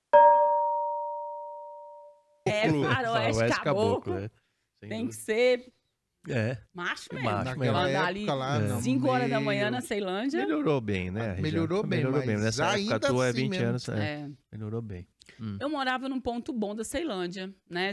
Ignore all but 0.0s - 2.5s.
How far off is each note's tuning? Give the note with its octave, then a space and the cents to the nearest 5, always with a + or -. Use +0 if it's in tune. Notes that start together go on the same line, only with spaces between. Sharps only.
D5 +0 A#5 +10